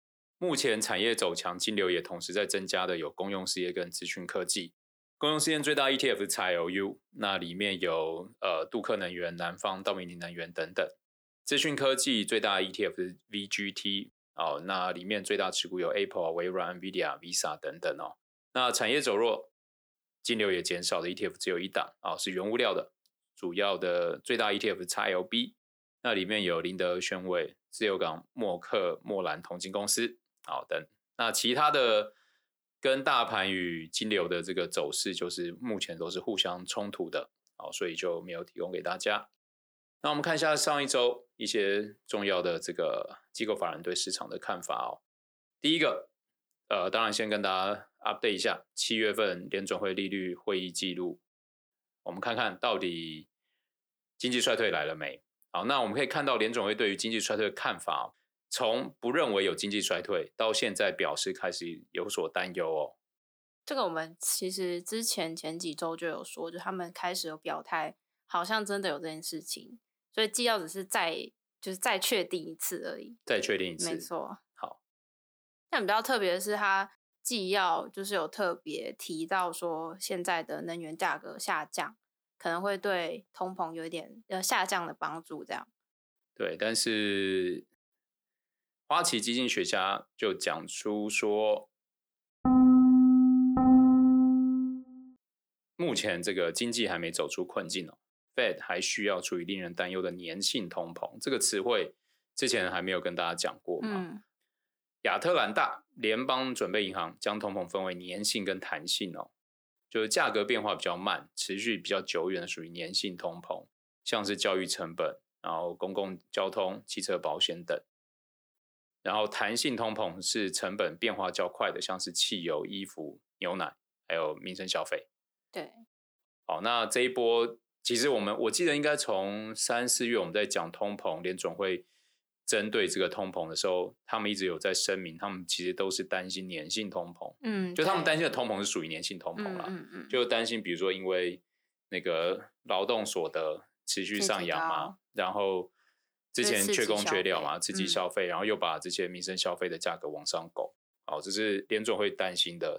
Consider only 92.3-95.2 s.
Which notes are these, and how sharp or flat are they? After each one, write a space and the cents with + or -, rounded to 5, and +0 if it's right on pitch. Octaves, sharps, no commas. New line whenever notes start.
C4 -40
C4 -25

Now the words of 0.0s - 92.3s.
目前产业走强，金流也同时在增加的有公用事业跟资讯科技。公用事业最大 ETF 是 XIOU，那里面有呃杜克能源、南方、道明尼能源等等。资讯科技最大 ETF 是 VGT 哦，那里面最大持股有 Apple、微软、NVIDIA、Visa 等等哦。那产业走弱，金流也减少的 ETF 只有一档哦，是原物料的，主要的最大 ETF 是 XLB。那里面有林德宣伟、自由港、默克、莫兰铜金公司，好等。那其他的跟大盘与金流的这个走势，就是目前都是互相冲突的，好，所以就没有提供给大家。那我们看一下上一周一些重要的这个机构法人对市场的看法哦。第一个，呃，当然先跟大家 update 一下七月份联准会利率会议记录，我们看看到底经济衰退来了没？好，那我们可以看到联准会对于经济衰退的看法，从不认为有经济衰退，到现在表示开始有所担忧哦。这个我们其实之前前几周就有说，就他们开始有表态，好像真的有这件事情，所以纪要只是再就是再确定一次而已，再确定一次，没错。好，但比较特别的是，它纪要就是有特别提到说，现在的能源价格下降。可能会对通膨有一点呃下降的帮助，这样。对，但是花旗基金学家就讲出说，